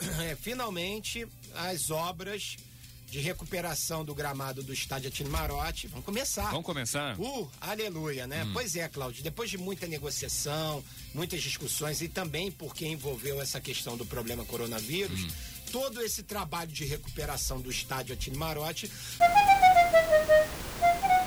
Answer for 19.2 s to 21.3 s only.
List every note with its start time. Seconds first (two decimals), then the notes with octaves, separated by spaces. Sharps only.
19.21 F5
19.35 G#5
19.48 G5
19.62 F#5
19.75 F5
19.93 E5
20.11 D#5
20.28 D#5
20.82 F5
21.03 G5
21.08 F#5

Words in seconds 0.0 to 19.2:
é, finalmente as obras de recuperação do gramado do estádio Atino Marotti vão começar. Vamos começar? Uh, aleluia, né? Pois é, Cláudio, depois de muita negociação, muitas discussões e também porque envolveu essa questão do problema coronavírus, todo esse trabalho de recuperação do estádio Atino Marotti